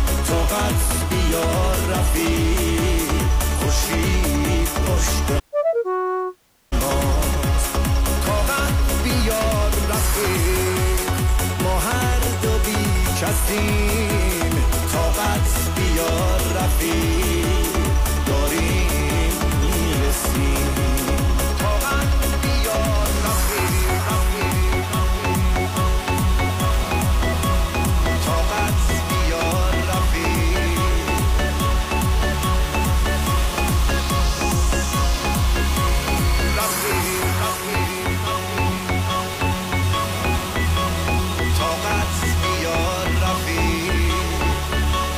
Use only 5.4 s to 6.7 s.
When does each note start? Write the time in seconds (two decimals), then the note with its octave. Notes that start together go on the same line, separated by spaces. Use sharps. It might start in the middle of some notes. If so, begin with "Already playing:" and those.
5.53 D5
5.64 E5
5.74 A#4
5.84 F#4